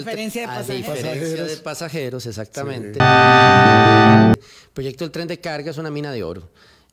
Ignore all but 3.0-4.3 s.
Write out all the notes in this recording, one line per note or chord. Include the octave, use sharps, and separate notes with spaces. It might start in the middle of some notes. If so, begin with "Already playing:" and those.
Already playing: A2 C3 G4 D#5 F#5 A5
B2
G2
A2
A2
A2 C3
F#3